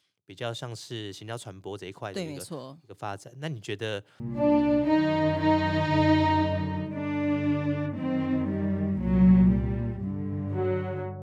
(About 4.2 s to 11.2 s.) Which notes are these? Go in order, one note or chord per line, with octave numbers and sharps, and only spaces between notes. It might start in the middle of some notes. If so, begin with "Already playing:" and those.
Already playing: C2 A#2
D4
F#2 D#3 D#4
D#4
F#2 D3
G2 D3 D4
F#2 D#3 C4
G3
C2 A#2 F#3
G3
G2 D3
F#3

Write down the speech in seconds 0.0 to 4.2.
比较像是行销传播这一块的一个一个发展。那你觉得